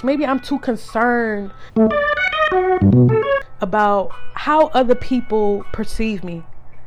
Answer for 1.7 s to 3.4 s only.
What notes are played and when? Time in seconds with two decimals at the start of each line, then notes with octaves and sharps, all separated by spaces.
1.76 A3
1.91 D5
2.17 F#5
2.33 D#5
2.52 F#4
2.82 G2
2.93 B2
3.09 A4
3.22 C#5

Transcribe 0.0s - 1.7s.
Maybe I'm too concerned